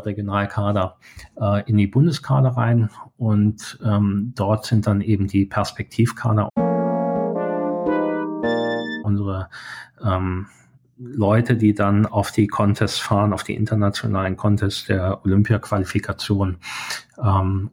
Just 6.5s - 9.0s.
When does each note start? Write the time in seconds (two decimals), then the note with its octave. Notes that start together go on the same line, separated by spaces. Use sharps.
6.57 F3 A3 A#3 C#4
7.16 G#3
7.35 F3 D4
7.86 D#4 G4 B4
8.43 A#2 A#3 A6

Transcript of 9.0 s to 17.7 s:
unsere ähm, Leute, die dann auf die Contests fahren, auf die internationalen Contests der Olympia-Qualifikation, ähm,